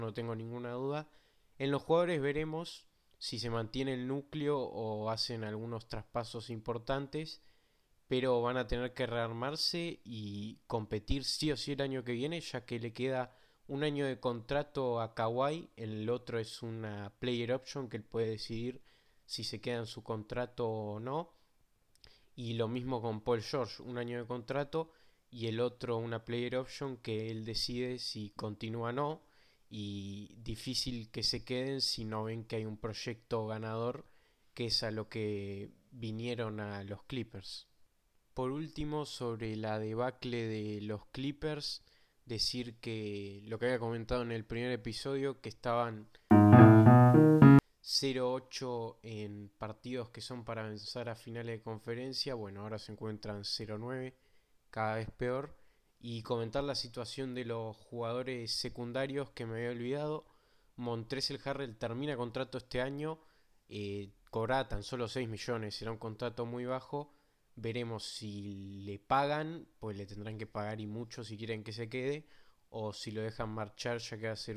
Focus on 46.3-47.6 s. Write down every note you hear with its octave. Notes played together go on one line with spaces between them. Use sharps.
G#2
B2
A2
B2
D#3
C#3